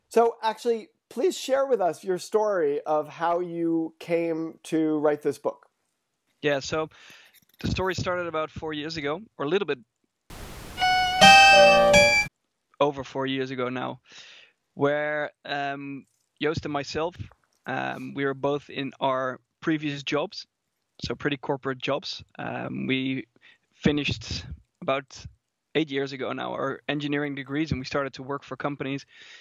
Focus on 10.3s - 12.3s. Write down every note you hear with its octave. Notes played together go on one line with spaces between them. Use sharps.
F#5
D#5 G5 G6 E7
F3 A#3 D5
G#5 D7